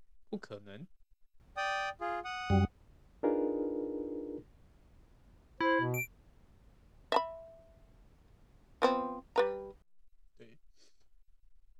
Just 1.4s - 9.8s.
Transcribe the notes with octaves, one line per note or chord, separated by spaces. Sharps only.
D5 G5 D#6
F4 G#4
F#5 D#6
F#2 G3
D4 D#4 F4 G#4 A#4 B4
E4 C5
B2
D7
E5 A5 B5
F3 B3 C4
G3 B4 A#5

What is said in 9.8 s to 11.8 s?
对，